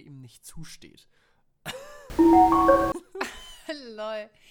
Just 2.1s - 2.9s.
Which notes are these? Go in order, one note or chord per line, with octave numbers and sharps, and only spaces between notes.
E4
F#5
C#6
C#5